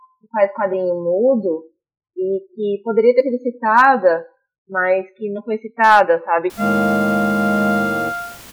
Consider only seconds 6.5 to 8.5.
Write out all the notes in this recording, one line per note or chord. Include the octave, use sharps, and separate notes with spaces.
A2 D#3 G#3 A#3 F5